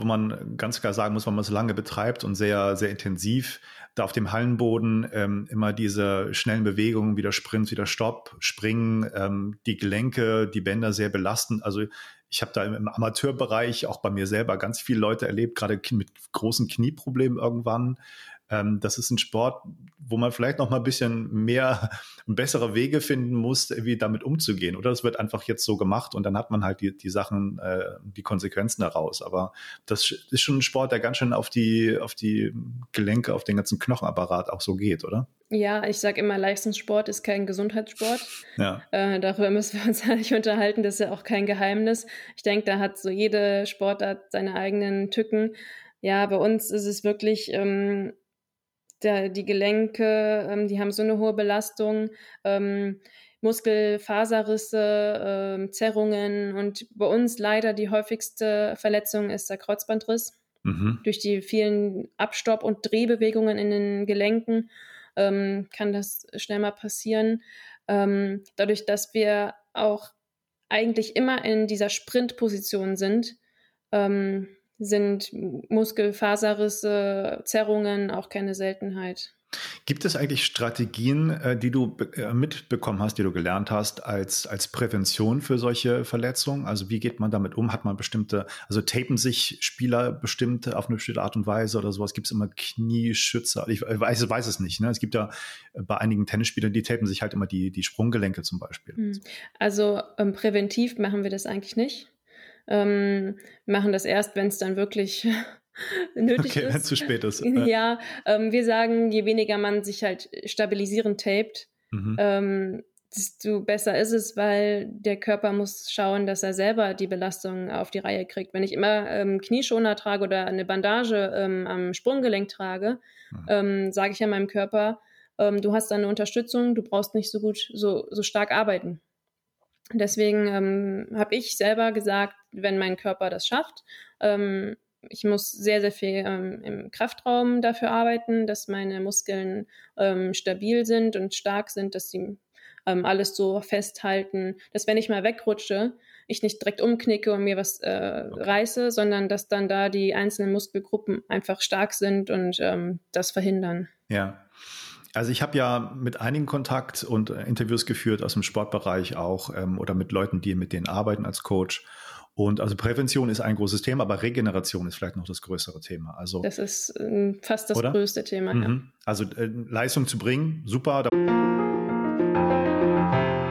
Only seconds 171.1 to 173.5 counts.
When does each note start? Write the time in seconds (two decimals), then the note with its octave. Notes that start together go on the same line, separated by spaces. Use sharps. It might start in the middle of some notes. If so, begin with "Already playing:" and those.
171.12 F3
171.28 A#3
171.43 F3
171.58 G#4
171.73 F3
171.89 A#3
172.04 D#4
172.19 F3
172.35 F2
172.50 C4
172.66 D#4
172.81 F3
172.97 F2
173.12 C3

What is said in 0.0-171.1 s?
wo man ganz klar sagen muss, wenn man es lange betreibt und sehr, sehr intensiv, da auf dem Hallenboden ähm, immer diese schnellen Bewegungen, wieder Sprint, wieder Stopp, Springen, ähm, die Gelenke, die Bänder sehr belastend. Also ich habe da im, Amateurbereich auch bei mir selber ganz viele Leute erlebt, gerade mit großen Knieproblemen irgendwann. Ähm, das ist ein Sport, wo man vielleicht noch mal ein bisschen mehr, bessere Wege finden muss, wie damit umzugehen. Oder es wird einfach jetzt so gemacht und dann hat man halt die, die Sachen, äh, die Konsequenzen daraus. Aber das ist schon ein Sport, der ganz schön auf die, auf die Gelenke, auf den ganzen Knochenapparat auch so geht, oder? Ja, ich sage immer, Leistungssport ist kein Gesundheitssport. Ja. Äh, darüber müssen wir uns nicht unterhalten, das ist ja auch kein Geheimnis. Ich denke, da hat so jede Sportart seine eigenen Tücken. Ja, bei uns ist es wirklich, ähm, der, die Gelenke, ähm, die haben so eine hohe Belastung, ähm, Muskelfaserrisse, ähm, Zerrungen und bei uns leider die häufigste Verletzung ist der Kreuzbandriss. Mhm. Durch die vielen Abstopp- und Drehbewegungen in den Gelenken ähm, kann das schnell mal passieren. Ähm, dadurch, dass wir auch eigentlich immer in dieser Sprintposition sind, ähm, sind Muskelfaserrisse, Zerrungen auch keine Seltenheit. Gibt es eigentlich Strategien, äh, die du äh, mitbekommen hast, die du gelernt hast, als, als Prävention für solche Verletzungen? Also wie geht man damit um? Hat man bestimmte, also tapen sich Spieler bestimmt auf eine bestimmte Art und Weise oder sowas? Gibt es immer Knieschützer? Ich weiß, weiß es nicht. Ne? Es gibt ja bei einigen Tennisspielern, die tapen sich halt immer die, die Sprunggelenke zum Beispiel. Hm. Also ähm, präventiv machen wir das eigentlich nicht. Ähm, machen das erst, wenn es dann wirklich nötig okay, ist. wenn zu spät ist. Ja, ähm, wir sagen, je weniger man sich halt stabilisierend tapet, mhm. ähm, desto besser ist es, weil der Körper muss schauen, dass er selber die Belastung auf die Reihe kriegt. Wenn ich immer ähm, Knieschoner trage oder eine Bandage ähm, am Sprunggelenk trage, mhm. ähm, sage ich ja meinem Körper, ähm, du hast eine Unterstützung, du brauchst nicht so gut, so, so stark arbeiten. Deswegen ähm, habe ich selber gesagt, wenn mein Körper das schafft, ähm, ich muss sehr, sehr viel ähm, im Kraftraum dafür arbeiten, dass meine Muskeln ähm, stabil sind und stark sind, dass sie ähm, alles so festhalten, dass wenn ich mal wegrutsche, ich nicht direkt umknicke und mir was äh, okay. reiße, sondern dass dann da die einzelnen Muskelgruppen einfach stark sind und ähm, das verhindern. Ja. Also ich habe ja mit einigen Kontakt und äh, Interviews geführt aus dem Sportbereich auch ähm, oder mit Leuten, die mit denen arbeiten als Coach. Und also Prävention ist ein großes Thema, aber Regeneration ist vielleicht noch das größere Thema. Also das ist äh, fast das oder? größte Thema. Mhm. Ja. Also äh, Leistung zu bringen, super, da